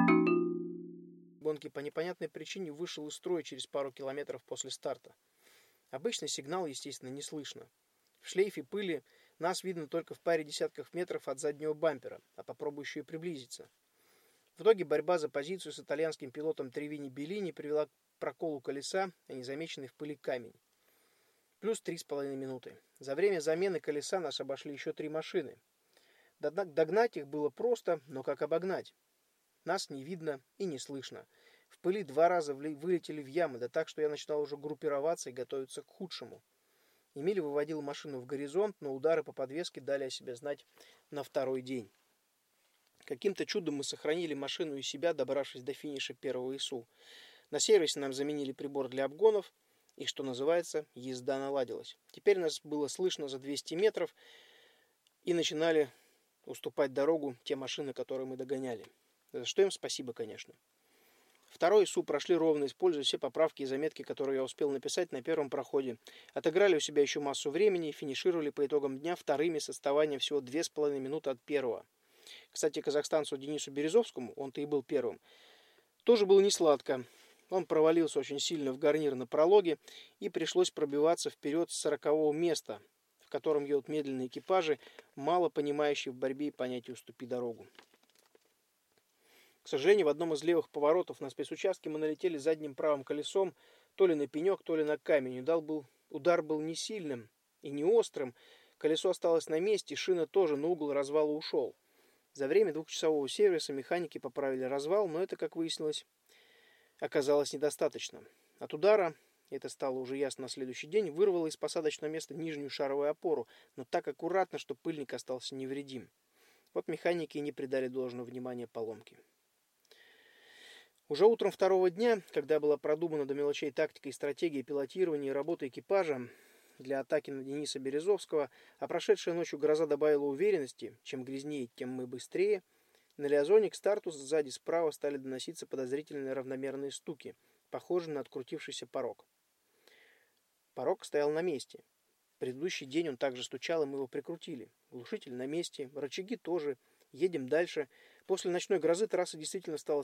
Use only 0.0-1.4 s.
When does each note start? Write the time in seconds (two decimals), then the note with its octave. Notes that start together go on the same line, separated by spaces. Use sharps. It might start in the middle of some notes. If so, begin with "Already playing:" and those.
Already playing: F3 A#3 C#4
0.08 D#4 F#4
0.27 F4